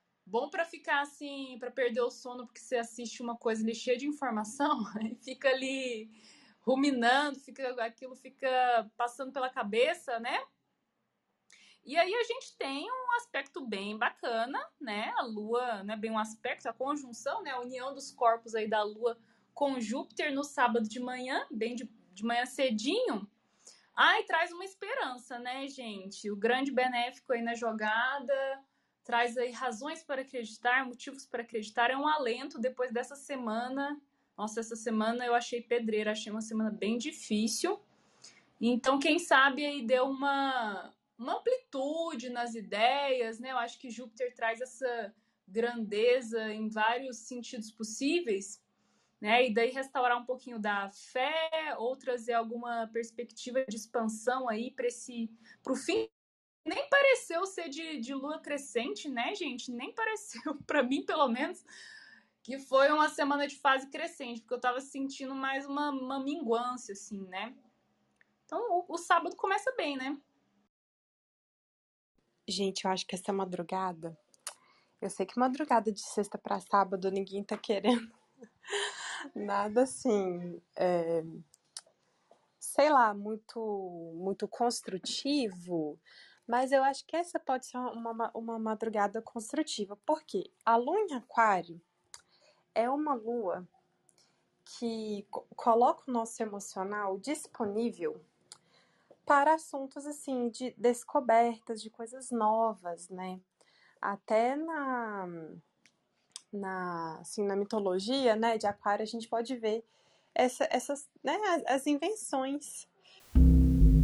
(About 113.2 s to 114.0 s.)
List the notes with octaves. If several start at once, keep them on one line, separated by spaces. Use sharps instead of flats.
C2 E3
G#1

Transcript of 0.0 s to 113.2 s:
Bom para ficar assim, para perder o sono, porque você assiste uma coisa ali cheia de informação e fica ali ruminando, fica, aquilo fica passando pela cabeça, né? E aí a gente tem um aspecto bem bacana, né? A Lua não é bem um aspecto, a conjunção, né? A união dos corpos aí da Lua com Júpiter no sábado de manhã, bem de, de manhã cedinho. Ai, traz uma esperança, né, gente? O grande benéfico aí na jogada traz aí razões para acreditar, motivos para acreditar. É um alento depois dessa semana. Nossa, essa semana eu achei pedreira, achei uma semana bem difícil. Então, quem sabe aí deu uma uma amplitude nas ideias, né? Eu acho que Júpiter traz essa grandeza em vários sentidos possíveis, né? E daí restaurar um pouquinho da fé, ou trazer alguma perspectiva de expansão aí para esse pro fim. Nem pareceu ser de, de lua crescente, né, gente? Nem pareceu, para mim, pelo menos, que foi uma semana de fase crescente, porque eu tava sentindo mais uma, uma minguância, assim, né? Então, o, o sábado começa bem, né? Gente, eu acho que essa madrugada. Eu sei que madrugada de sexta para sábado ninguém tá querendo Nada assim, é, sei lá, muito, muito construtivo, mas eu acho que essa pode ser uma, uma madrugada construtiva, porque a lua em aquário é uma lua que coloca o nosso emocional disponível para assuntos assim de descobertas de coisas novas, né? Até na na assim na mitologia, né, de Aquário a gente pode ver essa, essas, né, as, as invenções.